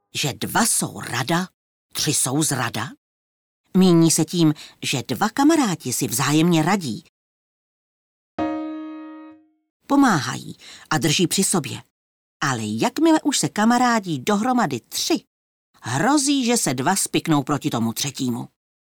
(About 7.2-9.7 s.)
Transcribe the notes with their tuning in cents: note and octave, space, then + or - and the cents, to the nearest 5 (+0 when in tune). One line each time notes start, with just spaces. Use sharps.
D#4 +5 C#5 +5 F5 +0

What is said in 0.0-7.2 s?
že dva jsou rada, tři jsou zrada? Míní se tím, že dva kamaráti si vzájemně radí,